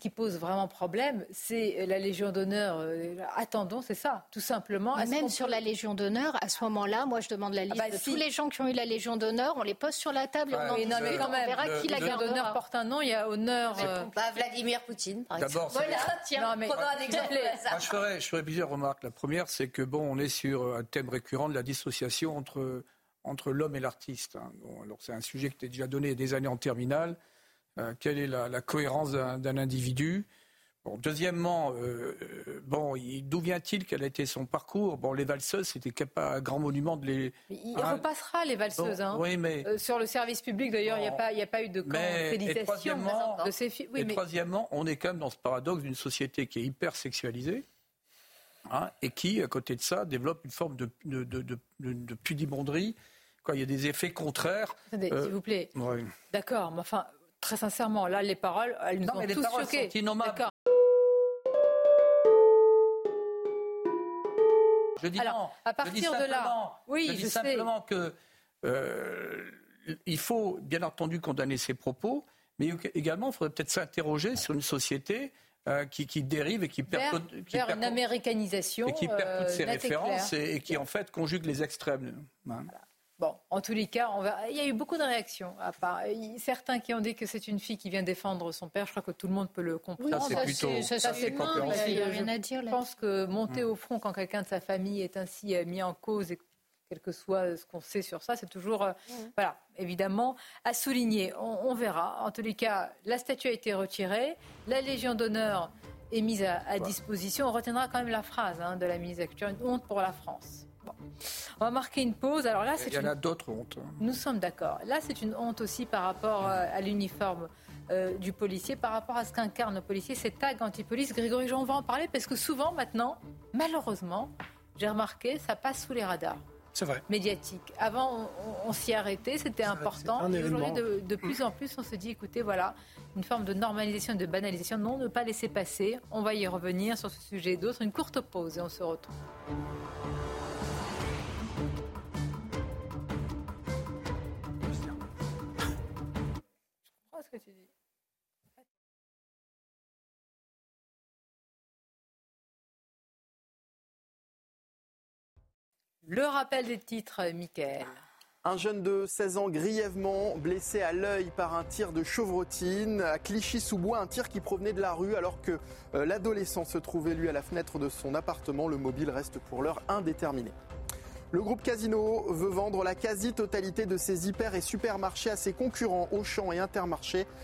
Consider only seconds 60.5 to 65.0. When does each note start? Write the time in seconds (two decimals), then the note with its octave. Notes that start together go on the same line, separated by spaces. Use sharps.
60.66 B4
61.46 C5
61.54 D5
61.64 C5
61.85 D5
61.99 C5
62.25 A4
63.05 G#4
63.45 G#4
63.85 F4
64.25 G#4
64.38 A4
64.50 G#4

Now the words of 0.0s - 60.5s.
qui pose vraiment problème, c'est la Légion d'honneur. Euh, attendons, c'est ça, tout simplement. même sur la Légion d'honneur, à ce moment-là, moi, je demande la liste ah bah de tous les gens qui ont eu la Légion d'honneur, on les pose sur la table et on en mais, non, mais quand même, on verra qui la Légion d'honneur porte un nom, il y a honneur. Bah, Vladimir Poutine, par exemple. Voilà, tiens, non, un exemple. Moi, je ferais, je ferais plusieurs la première, c'est que bon, on est sur un thème récurrent de la dissociation entre, entre l'homme et l'artiste. Hein. alors c'est un sujet qui était déjà donné des années en terminale. Euh, quelle est la, cohérence d'un individu? Bon, deuxièmement, euh, euh, bon, d'où vient-il Quel a été son parcours? Bon, les valseuses, c'était pas un grand monument de les. Il repassera les valseuses. hein. oui, mais sur le service public, d'ailleurs, il n'y a pas, a pas eu de félicitations de ces filles. et troisièmement, on est quand même dans ce paradoxe d'une société qui est hyper sexualisée. Hein, et qui, à côté de ça, développe une forme de, de, de, de pudibonderie. Quoi, il y a des effets contraires. Attendez, euh, s'il vous plaît. D'accord, mais enfin, très sincèrement, là, les paroles, elles nous non, ont mais les paroles sont innommables.